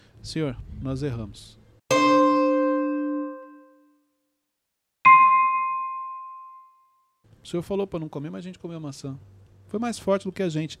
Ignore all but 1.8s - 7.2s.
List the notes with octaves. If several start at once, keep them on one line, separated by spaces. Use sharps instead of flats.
D4 C5
C6 C7 D#7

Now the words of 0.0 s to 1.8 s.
Senhor, nós erramos.